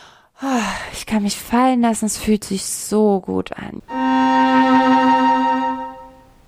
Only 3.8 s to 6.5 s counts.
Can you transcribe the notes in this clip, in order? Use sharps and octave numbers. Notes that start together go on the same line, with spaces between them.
C4 A#5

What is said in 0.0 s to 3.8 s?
oh, ich kann mich fallen lassen, es fühlt sich so gut an.